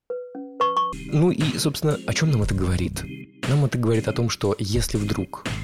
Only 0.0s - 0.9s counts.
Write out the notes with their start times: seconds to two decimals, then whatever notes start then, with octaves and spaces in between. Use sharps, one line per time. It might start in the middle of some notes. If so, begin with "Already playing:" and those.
0.10 B4
0.35 C#4
0.60 B4 C#6
0.77 C#6